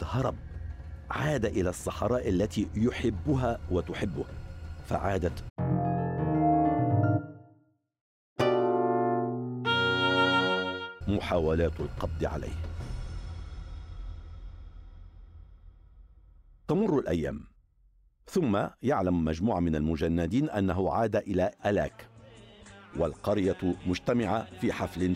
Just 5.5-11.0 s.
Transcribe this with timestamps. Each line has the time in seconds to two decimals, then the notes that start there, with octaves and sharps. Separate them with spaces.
5.58 F1
5.70 F3
5.85 G#4
5.98 A4
6.18 D#2
6.34 F5
6.52 C#4
6.65 D4
6.77 B2
6.90 G#2
7.03 F6
8.39 B2 D4 F4 G4 A4 D5
9.66 F#2 A#4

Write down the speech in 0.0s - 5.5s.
هرب. عاد إلى الصحراء التي يحبها وتحبه فعادت